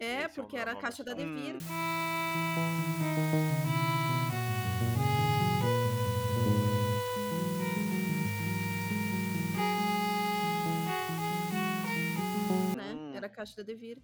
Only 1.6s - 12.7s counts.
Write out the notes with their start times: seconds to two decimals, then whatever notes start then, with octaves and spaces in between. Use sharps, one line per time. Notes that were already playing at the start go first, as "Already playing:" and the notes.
Already playing: E3
1.69 E4
2.35 E3
2.57 E3
2.79 D#3
3.00 D#3 D#4
3.17 D#3
3.33 D#3
3.50 C#3
3.66 B2 E4
4.09 B2
4.31 A#2 F#4
4.48 G#2
4.65 F#2
4.81 A#2
4.97 C#3 G#4
5.19 D#3
5.40 F#3
5.63 A#2 B4
5.85 G#2
5.95 B4
6.06 F#2
6.29 G#2
6.37 A#2
6.46 G#2
7.16 G#3
7.31 E3
7.38 F#3
7.59 F#3 A#4
7.76 G#3
7.92 F#3 A#4
8.09 D#3
8.25 G#2
8.40 E3
8.47 F#3
8.90 G#3
9.12 F#3
9.34 E3
9.56 F#3 G#4
9.78 G#3
10.43 E3
10.66 E3
10.87 F#4
11.09 E3
11.20 G#4
11.31 F#3
11.52 G#3 F#4
11.86 A#4
11.96 E3
12.18 F#3 G#4
12.34 G#3
12.50 F#3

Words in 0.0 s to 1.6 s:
É, porque o era a caixa da. Devir, Hum.